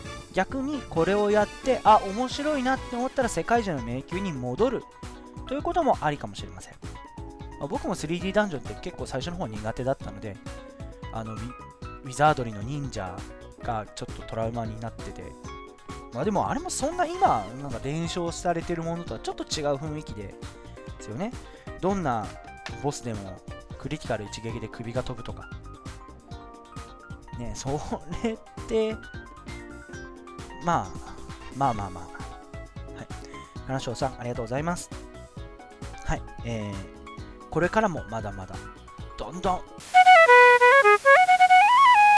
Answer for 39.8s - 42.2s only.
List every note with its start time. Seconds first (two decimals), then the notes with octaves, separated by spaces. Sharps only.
39.94 F#5
40.06 F#5
40.16 E5
40.27 B4
40.60 B4
40.72 C#5
40.83 G#4
41.05 C#5
41.16 F#5
41.28 F#5
41.39 F#5
41.49 F#5
41.61 G#5
41.69 B5
41.78 C#6
41.85 B5
41.95 G#5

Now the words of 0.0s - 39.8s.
逆にこれをやって、あ、面白いなって思ったら世界中の迷宮に戻るということもありかもしれません。まあ、僕も 3D ダンジョンって結構最初の方苦手だったので、あのウィザードリーの忍者がちょっとトラウマになってて、まあでもあれもそんな今、なんか伝承されてるものとはちょっと違う雰囲気でですよね。どんなボスでもクリティカル一撃で首が飛ぶとか。ねそれって、まあ、まあまあまあ。はい。金賞さん、ありがとうございます。はい。えー、これからもまだまだ、どんどん、